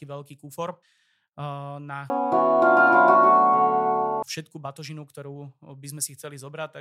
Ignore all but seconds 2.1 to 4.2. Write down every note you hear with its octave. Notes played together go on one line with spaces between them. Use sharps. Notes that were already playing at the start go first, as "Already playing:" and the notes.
Already playing: B3 C#4
E3 F#4
D4 F4
F4
E4
F#3 F4
F#4
A3 F#4
D3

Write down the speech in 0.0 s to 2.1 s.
veľký kufor eh, na